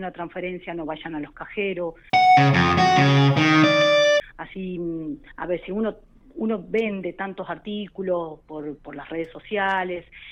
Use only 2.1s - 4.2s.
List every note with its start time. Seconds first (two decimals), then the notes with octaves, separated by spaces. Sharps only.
2.14 F#5
2.37 C#3
2.54 F2
2.78 F#4
2.97 C#3
3.37 D#3
3.64 D5
3.82 D5